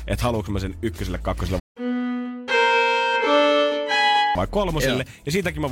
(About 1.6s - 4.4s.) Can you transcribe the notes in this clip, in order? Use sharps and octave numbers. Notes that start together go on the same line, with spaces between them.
B3
A#4 C5
D4 A4
G#5 B5